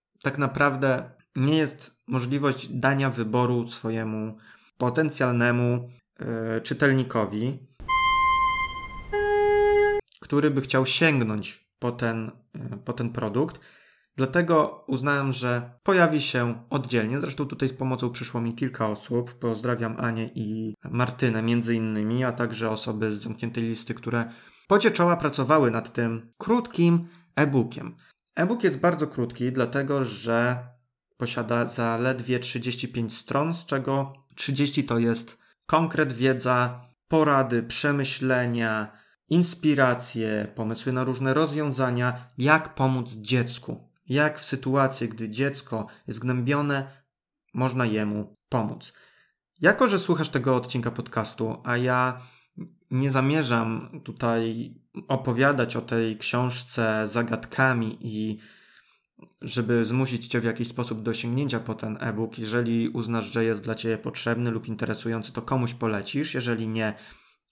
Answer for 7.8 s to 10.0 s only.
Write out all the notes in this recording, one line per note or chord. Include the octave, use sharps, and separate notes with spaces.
C6
G#4